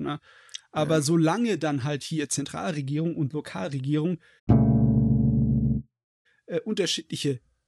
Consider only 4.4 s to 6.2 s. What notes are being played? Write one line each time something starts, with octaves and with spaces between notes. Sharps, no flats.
C2 A#2 C#3 A3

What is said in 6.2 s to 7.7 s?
äh, unterschiedliche